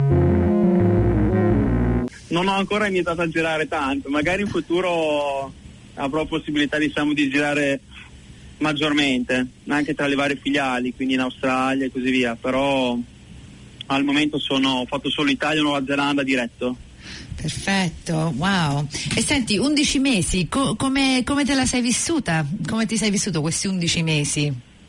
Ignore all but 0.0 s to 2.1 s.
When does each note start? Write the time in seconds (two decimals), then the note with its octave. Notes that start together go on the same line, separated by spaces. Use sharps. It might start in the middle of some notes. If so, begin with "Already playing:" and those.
Already playing: C#3
0.11 F2 F3
0.29 G#3
0.46 G#3
0.63 F#3
0.80 G#2
0.98 A#1
1.03 F3
1.14 G#2 D#3
1.29 G#2 F#3
1.42 F3
1.50 A#1 C#3
1.66 A#1 B2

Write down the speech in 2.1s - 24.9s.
non ho ancora iniziato a girare tanto, magari in futuro avrò possibilità diciamo, di girare maggiormente, anche tra le varie filiali, quindi in Australia e così via, però al momento sono, ho fatto solo Italia e Nuova Zelanda diretto. Perfetto, wow. E senti, 11 mesi, co- come, come te la sei vissuta? Come ti sei vissuto questi 11 mesi?